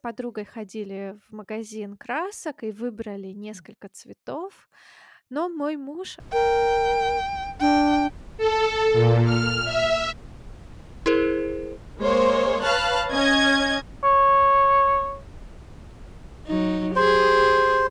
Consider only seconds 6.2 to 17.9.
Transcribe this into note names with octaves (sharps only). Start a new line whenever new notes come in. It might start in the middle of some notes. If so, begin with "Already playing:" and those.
A#4 G5
D4 G5
A4
A#2
F6
E5
E4 G#4 A#4 C5
G#3 A#3 C5 C#5
B4 C#5 F5 A5 F6 F#6
C#4 D#5 G#6
C#5
F#3 D#4
G4 G#4 C5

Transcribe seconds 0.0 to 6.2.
подругой ходили в магазин красок и выбрали несколько цветов. Но мой муж